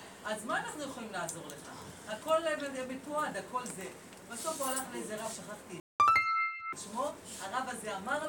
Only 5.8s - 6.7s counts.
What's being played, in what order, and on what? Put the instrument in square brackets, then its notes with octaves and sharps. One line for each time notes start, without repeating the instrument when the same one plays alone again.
[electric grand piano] D6
E6
C7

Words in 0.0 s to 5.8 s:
אז מה אנחנו יכולים לעזור לך? הכל מתועד, הכל זה. בסוף הוא הלך לאיזה רב, שכחתי